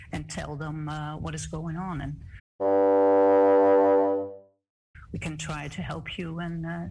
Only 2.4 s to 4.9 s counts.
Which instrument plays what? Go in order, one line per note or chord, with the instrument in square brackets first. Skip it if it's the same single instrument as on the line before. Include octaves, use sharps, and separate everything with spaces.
[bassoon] G2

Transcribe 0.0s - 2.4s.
and tell them uh, what is going on, and